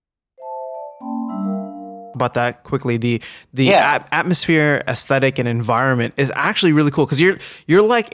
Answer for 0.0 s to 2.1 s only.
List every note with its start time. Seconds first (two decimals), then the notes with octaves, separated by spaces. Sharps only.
0.38 C5 E5 A5
0.75 D5
1.00 A#3 C#4 G5 A5 B5 C6
1.28 G3 D4 E5 E6
1.44 A#4 F5